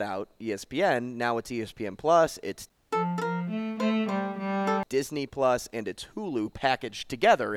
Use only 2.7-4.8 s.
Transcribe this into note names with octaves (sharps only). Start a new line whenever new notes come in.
F3 A4
A4
F3 A#4
A3
A3 C5
G3 C5
G3
A4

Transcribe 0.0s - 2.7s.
out ESPN, now it's ESPN Plus, it's